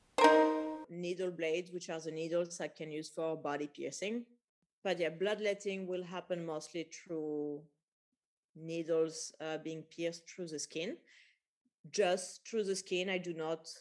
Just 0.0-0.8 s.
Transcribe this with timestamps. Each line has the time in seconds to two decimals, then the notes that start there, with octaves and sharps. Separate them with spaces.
0.18 C5
0.21 A#4
0.24 D#4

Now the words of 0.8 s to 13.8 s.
needle blades, which are the needles I can use for body piercing. But yeah, bloodletting will happen mostly through needles uh, being pierced through the skin. Just through the skin, I do not